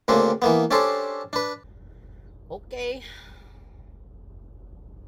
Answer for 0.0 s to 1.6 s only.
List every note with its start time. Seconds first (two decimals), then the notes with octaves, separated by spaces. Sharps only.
0.08 D2 C#3 A#3 C4 D4
0.42 E3 A#3 B3
0.71 C#4 D4 G4 A4 C5
1.33 D4 B4